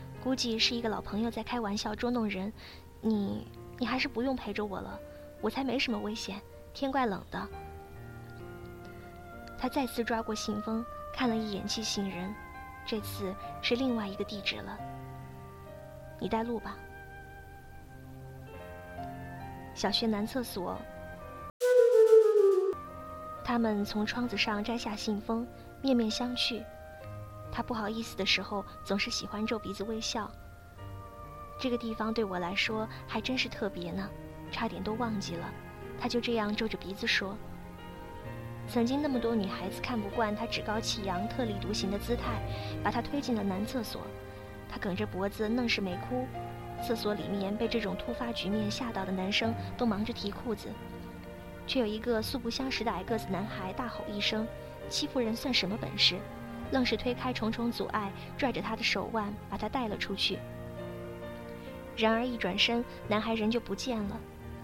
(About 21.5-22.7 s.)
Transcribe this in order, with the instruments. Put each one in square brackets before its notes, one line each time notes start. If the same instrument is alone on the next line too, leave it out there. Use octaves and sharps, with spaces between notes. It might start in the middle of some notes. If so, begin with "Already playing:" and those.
[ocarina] B4
A#4
A4
A4
G#4
G4
F#4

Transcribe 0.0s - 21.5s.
估计是一个老朋友在开玩笑捉弄人。你，你还是不用陪着我了，我才没什么危险。天怪冷的。他再次抓过信封，看了一眼寄信人，这次是另外一个地址了。你带路吧。小学男厕所。